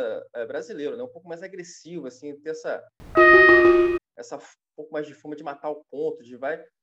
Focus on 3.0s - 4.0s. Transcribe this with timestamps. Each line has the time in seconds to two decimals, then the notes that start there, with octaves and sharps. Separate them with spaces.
3.17 F4 D#5
3.33 F#4
3.49 F4
3.65 F4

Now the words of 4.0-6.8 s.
essa um pouco mais de fome de matar o ponto, de vai